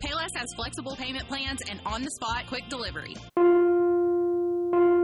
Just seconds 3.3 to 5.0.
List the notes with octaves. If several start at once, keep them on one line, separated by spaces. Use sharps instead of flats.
F4
F4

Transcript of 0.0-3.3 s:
Payless has flexible payment plans and on the spot quick delivery.